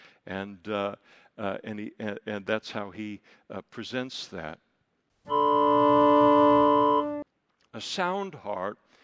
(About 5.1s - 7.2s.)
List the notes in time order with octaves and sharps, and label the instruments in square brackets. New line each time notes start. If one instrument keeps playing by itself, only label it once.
[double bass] D4 [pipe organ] A4 B5 C6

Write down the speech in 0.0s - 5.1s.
And, uh, uh and, he, and, and, that's how he uh, presents that.